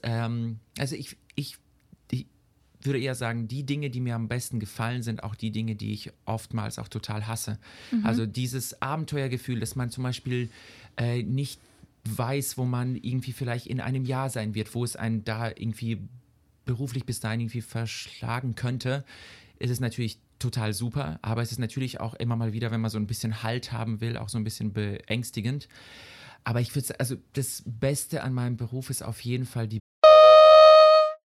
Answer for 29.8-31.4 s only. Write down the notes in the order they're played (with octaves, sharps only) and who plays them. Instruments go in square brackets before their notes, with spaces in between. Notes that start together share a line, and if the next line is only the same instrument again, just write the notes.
[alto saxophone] D#5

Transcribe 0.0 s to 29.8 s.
Ähm, also ich, ich, ich würde eher sagen, die Dinge, die mir am besten gefallen, sind auch die Dinge, die ich oftmals auch total hasse. Mhm. Also dieses Abenteuergefühl, dass man zum Beispiel äh, nicht weiß, wo man irgendwie vielleicht in einem Jahr sein wird, wo es einen da irgendwie beruflich bis dahin irgendwie verschlagen könnte, ist es natürlich total super, aber es ist natürlich auch immer mal wieder, wenn man so ein bisschen Halt haben will, auch so ein bisschen beängstigend. Aber ich würde sagen, also das Beste an meinem Beruf ist auf jeden Fall die